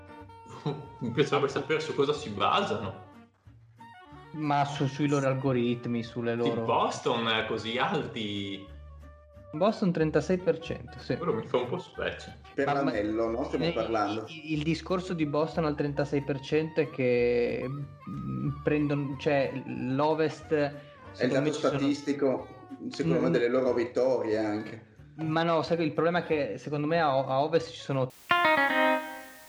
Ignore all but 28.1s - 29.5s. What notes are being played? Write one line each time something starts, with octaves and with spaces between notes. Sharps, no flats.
F4
D#4
C#4
C4 D#4